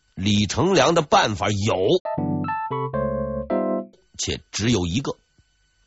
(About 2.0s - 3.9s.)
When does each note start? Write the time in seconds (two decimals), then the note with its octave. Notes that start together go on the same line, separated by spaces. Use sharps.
2.05 D#5 E5 A5
2.17 G2 D3 E3 F#3 B3 D4
2.44 A5 E6
2.71 C3 A4 B5 C#6
2.93 C#2 A3 C5 C#5
3.50 G3 B3 D#4 F4 C5 E5